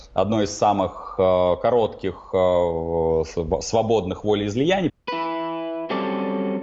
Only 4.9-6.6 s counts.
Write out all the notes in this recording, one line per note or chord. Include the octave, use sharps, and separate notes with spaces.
E4 B4
F#3 G3 C4 C#4 A4 D5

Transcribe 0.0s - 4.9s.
одно из самых а, коротких св- свободных волеизлияний.